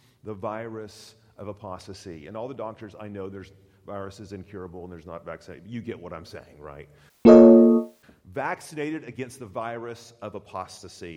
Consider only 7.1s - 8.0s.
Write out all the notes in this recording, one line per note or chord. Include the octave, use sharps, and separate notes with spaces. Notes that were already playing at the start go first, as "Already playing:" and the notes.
A#3 F4 A4 C#5 D#5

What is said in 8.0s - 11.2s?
Vaccinated against the virus of apostasy.